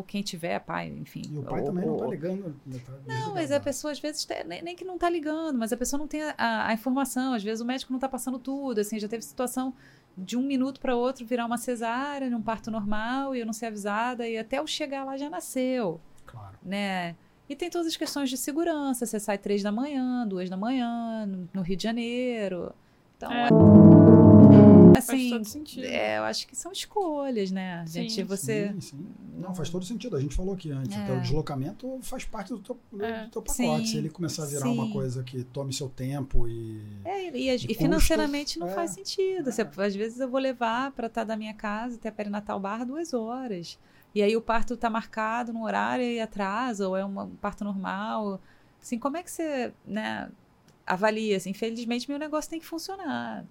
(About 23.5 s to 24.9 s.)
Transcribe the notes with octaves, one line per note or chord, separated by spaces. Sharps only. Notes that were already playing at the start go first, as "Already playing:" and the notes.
Already playing: E3 A3 D4
G#2
E3
D4
A3
G#2
C#3
G#3
F3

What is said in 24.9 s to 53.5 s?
faz assim, todo sentido. é, eu acho que são escolhas, né? Sim. Gente, você. Sim, sim. Não, faz todo sentido. A gente falou aqui antes. É. O deslocamento faz parte do teu, do É. teu pacote. Sim, Se ele começar a virar uma coisa que tome seu tempo e. É, e, e de financeiramente não é. faz sentido. Você- É. às vezes eu vou levar para estar da minha casa até perinatal barra duas horas. E aí o parto tá marcado no horário e atrasa, ou é uma- um parto normal. Assim, como é que você, né, avalia? Assim, infelizmente, meu negócio tem que funcionar.